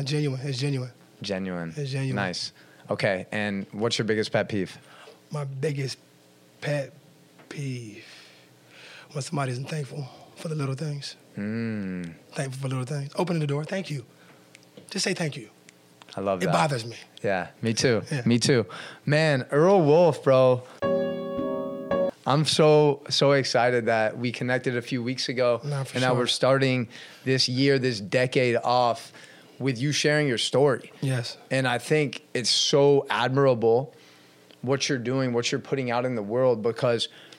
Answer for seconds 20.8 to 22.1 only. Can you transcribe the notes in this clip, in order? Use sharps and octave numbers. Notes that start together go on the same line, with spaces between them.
F3 G#3 B3 D#4 G4 C#5
A3 C4 D#4 G4
F#3 A#3 D4 F#4 A#4 C#5